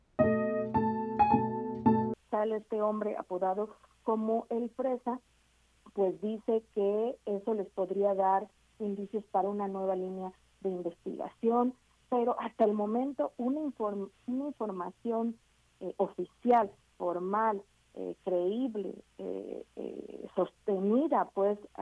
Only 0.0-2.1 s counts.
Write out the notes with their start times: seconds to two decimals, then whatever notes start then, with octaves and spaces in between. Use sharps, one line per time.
0.19 B2 A3 D#5
0.74 B2 A3 A5
1.19 G#5
1.30 B2 A3 A5
1.86 B2 A3 A5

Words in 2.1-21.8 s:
sale este hombre apodado como el presa, pues dice que eso les podría dar indicios para una nueva línea de investigación, pero hasta el momento una, una información eh, oficial, formal, eh, creíble, eh, sostenida pues